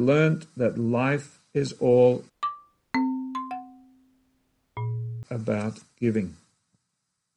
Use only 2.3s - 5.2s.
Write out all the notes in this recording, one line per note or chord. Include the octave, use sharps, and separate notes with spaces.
D6
C4
C6
F#5
A#2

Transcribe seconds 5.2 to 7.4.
about giving.